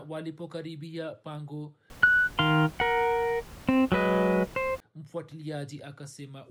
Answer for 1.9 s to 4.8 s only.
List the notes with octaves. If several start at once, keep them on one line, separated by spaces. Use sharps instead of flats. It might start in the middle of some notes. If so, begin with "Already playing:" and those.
F#6
D#3 F5 C6
A#4 F#5
C4
F#3 G#3 B4 D#5
C5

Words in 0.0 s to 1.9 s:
walipokaribia pango